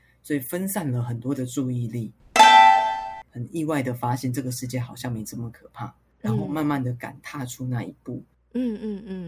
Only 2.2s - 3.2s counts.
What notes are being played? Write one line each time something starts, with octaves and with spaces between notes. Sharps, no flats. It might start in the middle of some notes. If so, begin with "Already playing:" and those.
E5 G5 A5